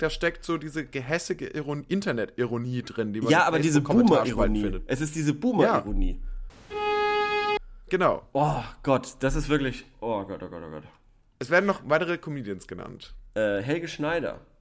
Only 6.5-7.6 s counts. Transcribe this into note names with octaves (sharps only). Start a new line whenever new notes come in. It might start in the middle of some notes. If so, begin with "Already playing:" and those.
G#4